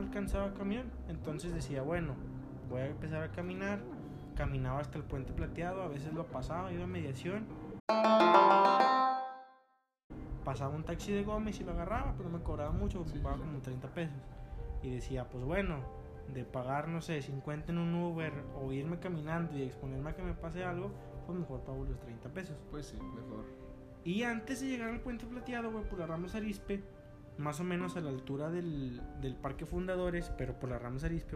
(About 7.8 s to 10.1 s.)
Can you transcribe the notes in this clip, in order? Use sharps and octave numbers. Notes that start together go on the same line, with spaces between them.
A3
A3
F3
G3
G3
C4
C4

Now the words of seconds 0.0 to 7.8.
alcanzaba camión. Entonces decía, bueno, voy a empezar a caminar. Caminaba hasta el puente plateado, a veces lo pasaba, iba a mediación,